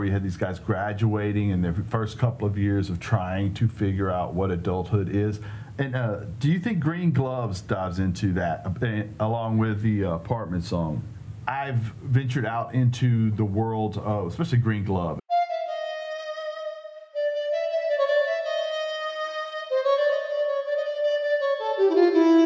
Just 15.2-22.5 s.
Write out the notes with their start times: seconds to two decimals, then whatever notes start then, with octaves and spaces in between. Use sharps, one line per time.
15.29 F5
15.48 E5
15.66 D#5
17.14 D5
17.33 D5
17.51 E5
17.70 E5
17.88 D5
17.97 C#5
18.07 D5
18.25 E5
18.43 D#5
19.70 C5
19.83 C#5
19.96 D5
20.10 D#5
20.28 D5
20.47 C#5
20.65 D5
20.76 D#5
20.84 D5
21.02 D5
21.21 D5
21.40 C#5
21.58 A4
21.77 G4
21.89 E4
21.95 F4
22.13 E4